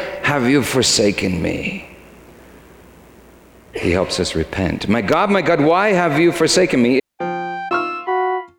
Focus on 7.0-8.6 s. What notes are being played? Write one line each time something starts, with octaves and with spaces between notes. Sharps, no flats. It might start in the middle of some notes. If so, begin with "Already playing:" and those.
F3 G5
F4 C#6 E6 F6
F#4 B5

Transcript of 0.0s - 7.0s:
have you forsaken me? He helps us repent. My God, my God, why have you forsaken me?